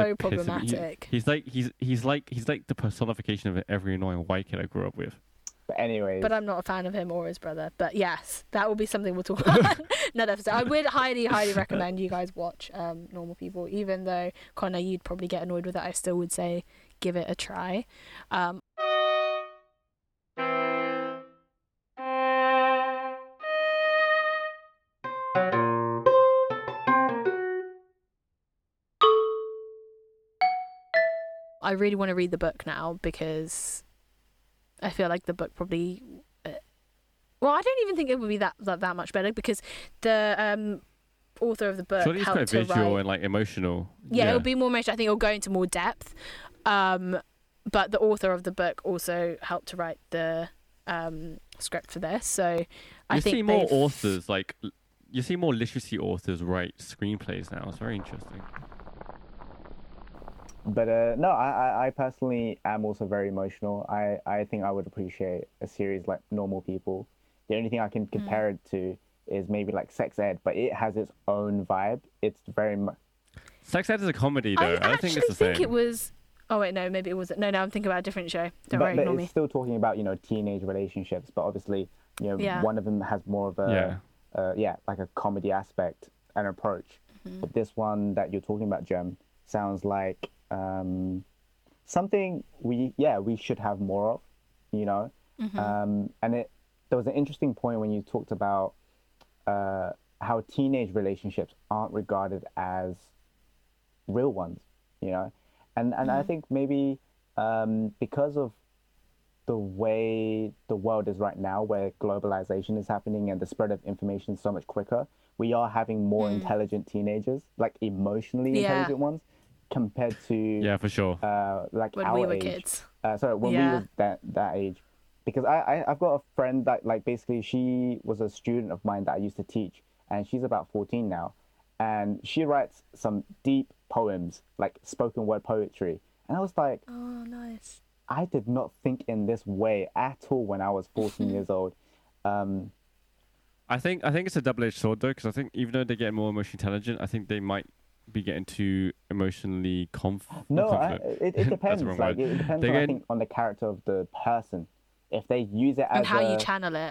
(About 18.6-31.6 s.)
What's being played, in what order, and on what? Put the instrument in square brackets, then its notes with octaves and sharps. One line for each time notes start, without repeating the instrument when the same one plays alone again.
[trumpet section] F#4 D#5
[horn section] E3 C4
[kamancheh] C4
D#5
[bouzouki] C5
F#3
A#2
C5
A4
A5
C4
A#3
F#4
[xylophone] A4 C#6 D#6
F#5
E5 A6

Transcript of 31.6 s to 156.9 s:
I really want to read the book now because I feel like the book probably. Well, I don't even think it would be that that, that much better because the um, author of the book Surely it's helped quite to visual write. and like emotional. yeah, it'll be more emotional. I think it'll go into more depth. Um, but the author of the book also helped to write the um, script for this, so I you think see more they've- authors like you see more literacy authors write screenplays now. It's very interesting. But uh, no, I, I, I personally am also very emotional. I, I think I would appreciate a series like Normal People. The only thing I Mm. can compare it to is maybe like Sex Ed, but it has its own vibe. It's very much. Sex Ed is a comedy though. I I, don't actually think it's the same. it was. Oh wait, no, maybe it wasn't. No, no, I'm thinking about a different show. Don't But, worry, but ignore it's me. still talking about you know teenage relationships, but obviously you know Yeah. one of them has more of a Yeah. uh, yeah like a comedy aspect and approach. Mm-hmm. But this one that you're talking about, Gem, sounds like um, something we yeah we should have more of. You know, Mm-hmm. um, and it there was an interesting point when you talked about uh, how teenage relationships aren't regarded as real ones. You know, and and I think maybe um, because of the way the world is right now, where globalization is happening and the spread of information is so much quicker, we are having more intelligent teenagers, like emotionally Mm. Yeah. intelligent ones, compared to yeah, for sure. uh, like When our we were age. kids. Uh, sorry, when Yeah. we were that that age, because I, I I've got a friend that like basically she was a student of mine that I used to teach, and she's about fourteen now, and she writes some deep poems, like spoken word poetry, and I was like, Oh, nice. I did not think in this way at all when I was 14 years old. Um, I think I think it's a double edged sword though, because I think even though they get more emotionally intelligent, I think they might be getting too emotionally conf- no, I, confident. it, it depends. like it depends They on, I think, on the character of the person. If they use it as And how a, you channel it.